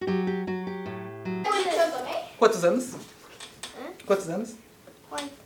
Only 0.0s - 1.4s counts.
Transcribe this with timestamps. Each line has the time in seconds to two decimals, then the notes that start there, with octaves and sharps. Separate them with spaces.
0.01 F#4
0.07 F#3 G4
0.27 G4
0.47 F#3 F#4
0.67 G4
0.86 A2
1.25 F#3